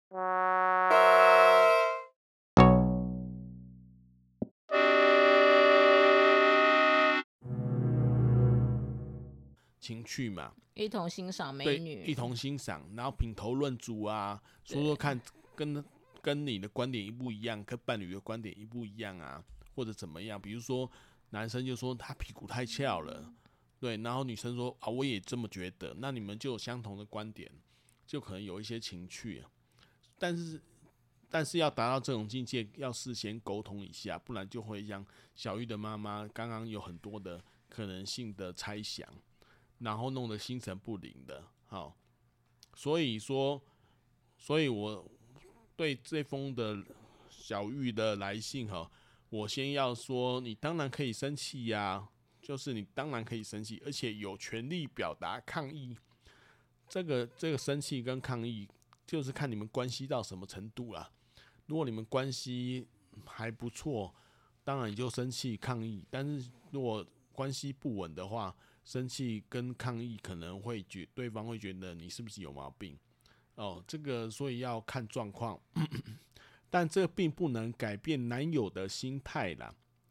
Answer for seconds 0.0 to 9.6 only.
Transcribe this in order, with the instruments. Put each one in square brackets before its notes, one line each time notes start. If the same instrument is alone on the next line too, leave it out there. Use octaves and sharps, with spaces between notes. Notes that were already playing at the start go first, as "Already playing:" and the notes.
[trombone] F#3
[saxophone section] A#4 C5 E5
[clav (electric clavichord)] B1 F#4 C#5
[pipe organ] C4 D4 F#4 [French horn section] G4 [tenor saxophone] D5 [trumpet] D#5
[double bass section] C#2 B2 D#3